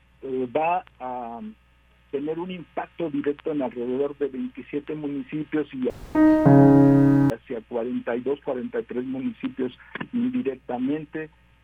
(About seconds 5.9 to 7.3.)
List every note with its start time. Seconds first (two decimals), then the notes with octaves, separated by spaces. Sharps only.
6.15 D#4
6.45 C#3